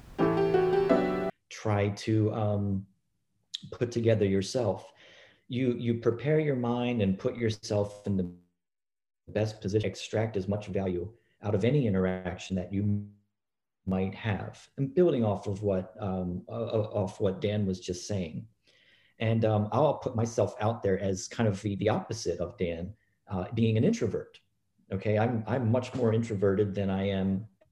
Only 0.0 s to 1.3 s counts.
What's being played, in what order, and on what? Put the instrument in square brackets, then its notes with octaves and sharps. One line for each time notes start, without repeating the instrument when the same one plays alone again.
[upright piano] A2 E3 A3 [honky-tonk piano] G4
[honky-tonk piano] G4
F#4
G4
[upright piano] F#3 B3 D4 [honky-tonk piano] E5